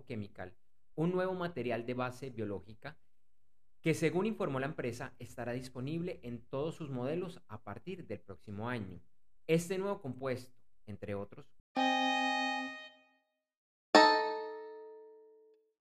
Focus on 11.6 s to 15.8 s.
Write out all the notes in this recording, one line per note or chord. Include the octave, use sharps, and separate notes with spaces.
C4 D#5 G5 G#5
D#4 A4